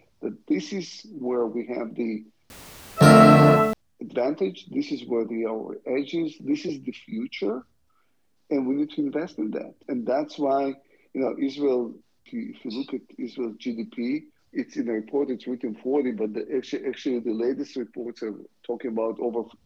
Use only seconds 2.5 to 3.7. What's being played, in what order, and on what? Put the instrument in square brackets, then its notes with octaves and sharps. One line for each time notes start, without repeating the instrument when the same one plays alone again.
[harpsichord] F2 A#4 [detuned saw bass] D3 [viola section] A3 E5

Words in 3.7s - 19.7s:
advantage. This is where the our edge is. This is the future, and we need to invest in that. And that's why you know Israel. If you, look at Israel's GDP, it's in the report. It's written 40, but the, actually, actually the latest reports are talking about over